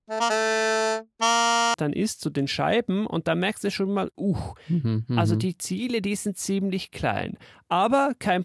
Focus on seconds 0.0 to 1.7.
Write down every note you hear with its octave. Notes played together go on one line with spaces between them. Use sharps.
A3
A#3
A3
A#3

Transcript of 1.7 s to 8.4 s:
dann ist zu den Scheiben und da merkst du schon mal, uh, Mhm, mhm. also die Ziele, die sind ziemlich klein. Aber kein